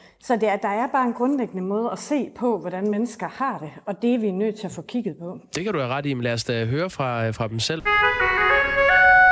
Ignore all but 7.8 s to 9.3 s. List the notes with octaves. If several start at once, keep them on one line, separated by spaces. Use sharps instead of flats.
G#4
B4
F#4
G#4
C#5
C#5
C#5
F#5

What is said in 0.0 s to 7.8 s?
Så det er, der er bare en grundlæggende måde at se på, hvordan mennesker har det, og det er vi nødt til at få kigget på. Det kan du have ret i, men lad os da høre fra, fra dem selv,